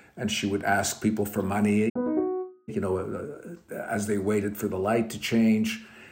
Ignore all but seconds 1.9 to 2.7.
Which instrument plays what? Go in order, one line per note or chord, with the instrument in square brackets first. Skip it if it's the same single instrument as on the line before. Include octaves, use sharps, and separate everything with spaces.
[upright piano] B3
D#4
F#4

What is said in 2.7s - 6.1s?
You know, uh, as they waited for the light to change.